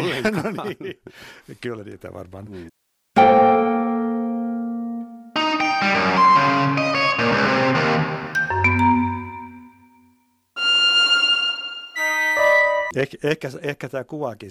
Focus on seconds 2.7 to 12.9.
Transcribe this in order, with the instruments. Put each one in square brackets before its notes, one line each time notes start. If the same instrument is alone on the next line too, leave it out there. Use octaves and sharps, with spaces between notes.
[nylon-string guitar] A#3 A4 C5 G5
[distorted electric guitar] D#4
G5
G3
F#2
C6
C#3
D#5
C#5
A#2
C#2
C3
D#2
[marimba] G6
F#2
B3
A#5
[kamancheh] F6
[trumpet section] D#4 D#5 [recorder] B6
[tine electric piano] D5 D#5 [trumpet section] B5